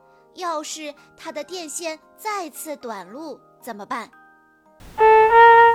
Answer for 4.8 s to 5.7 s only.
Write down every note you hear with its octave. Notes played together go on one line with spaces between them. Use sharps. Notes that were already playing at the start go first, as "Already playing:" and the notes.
A4
A#4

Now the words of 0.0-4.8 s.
要是它的电线再次短路怎么办？